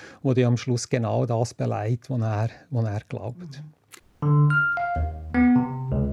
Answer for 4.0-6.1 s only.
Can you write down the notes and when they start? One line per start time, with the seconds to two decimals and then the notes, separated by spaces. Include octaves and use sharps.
4.22 D3
4.50 F6
4.77 F5
4.96 D#2
5.34 B3
5.56 C3
5.92 C#2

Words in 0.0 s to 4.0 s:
die am Schluss genau das beleidigt, was er, was er glaubt.